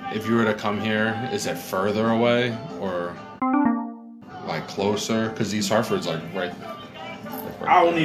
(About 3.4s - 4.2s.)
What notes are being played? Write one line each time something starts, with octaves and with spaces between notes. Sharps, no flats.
C4
D4
A#3